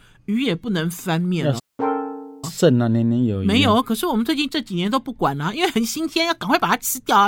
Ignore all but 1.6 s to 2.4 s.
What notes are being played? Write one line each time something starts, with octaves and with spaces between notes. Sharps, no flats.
C#4 A4 A#4 G5 C6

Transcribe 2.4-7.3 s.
剩啊，年年有余。没有，可是我们最近这几年都不管了、啊，因为很新鲜，要赶快把它吃掉啊。